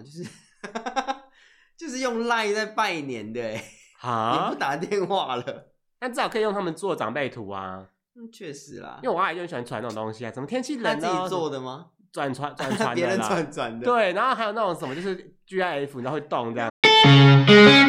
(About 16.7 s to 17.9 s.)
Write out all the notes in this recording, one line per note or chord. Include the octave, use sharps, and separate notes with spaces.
A4
C#3
G#3
C#4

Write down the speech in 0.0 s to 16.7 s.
就是 就是用 Line 在拜年的，啊，也不打电话了。但至少可以用他们做长辈图啊。嗯，确实啦，因为我阿姨就很喜欢传那种东西啊，怎么天气冷，自己做的吗？转传 转传别人转转的，对，然后还有那种什么，就是 GIF，然后会动这样。